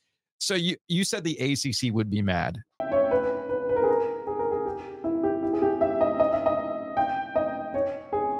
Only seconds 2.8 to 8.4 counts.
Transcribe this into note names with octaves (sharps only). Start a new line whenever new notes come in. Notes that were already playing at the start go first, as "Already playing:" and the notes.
Already playing: E5 G5
C#5
B4
B4
B4
A#4
G#4
A#4
G#4
A#4
G#4
G4
E4
G4
E4
G#4
G4
E5
D#5
D#5
E5
D#5
G5
D#5
C#5
G#4